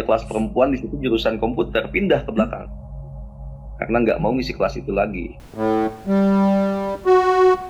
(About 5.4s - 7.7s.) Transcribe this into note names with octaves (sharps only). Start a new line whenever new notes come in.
A2
G3
F#4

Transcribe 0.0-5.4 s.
kelas perempuan di situ jurusan komputer pindah ke belakang. Karena nggak mau ngisi kelas itu lagi.